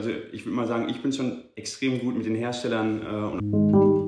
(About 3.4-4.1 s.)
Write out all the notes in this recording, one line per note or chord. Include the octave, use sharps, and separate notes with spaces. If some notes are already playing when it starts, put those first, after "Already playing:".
Already playing: G#2
D#3 G#3
G3
G3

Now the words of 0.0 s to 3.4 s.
Also ich würde mal sagen, ich bin schon extrem gut mit den Herstellern äh, und